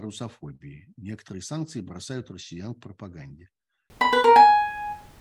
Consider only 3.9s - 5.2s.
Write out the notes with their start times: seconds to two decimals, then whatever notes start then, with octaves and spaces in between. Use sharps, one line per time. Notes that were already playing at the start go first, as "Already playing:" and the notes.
4.01 B5
4.13 B4
4.24 A#4
4.36 G#5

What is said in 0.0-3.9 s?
русофобии. Некоторые санкции бросают россиян к пропаганде.